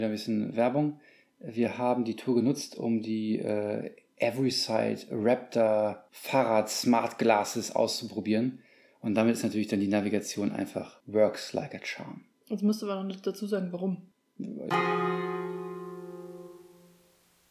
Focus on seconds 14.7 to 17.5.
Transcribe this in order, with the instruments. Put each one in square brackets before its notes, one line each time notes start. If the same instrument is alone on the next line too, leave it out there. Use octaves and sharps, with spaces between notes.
[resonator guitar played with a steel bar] F3 F#4 G#4